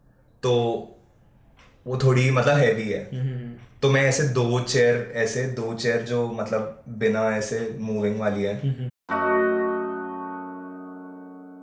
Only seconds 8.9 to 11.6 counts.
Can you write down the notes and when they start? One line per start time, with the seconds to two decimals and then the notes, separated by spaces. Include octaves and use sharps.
9.09 F#2 A3 F#4 D#5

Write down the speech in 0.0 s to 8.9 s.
तो वो थोड़ी मतलब हैवी है। तो मैं ऐसे दो चेयर ऐसे दो चेयर जो मतलब बिना ऐसे मूविंग वाली है